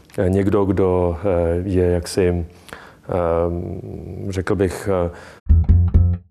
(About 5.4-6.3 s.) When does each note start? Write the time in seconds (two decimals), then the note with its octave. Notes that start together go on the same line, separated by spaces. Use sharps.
5.49 E2
5.69 F2
5.94 F2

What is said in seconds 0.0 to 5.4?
eh, někdo, kdo eh, je jaksi, řekl bych,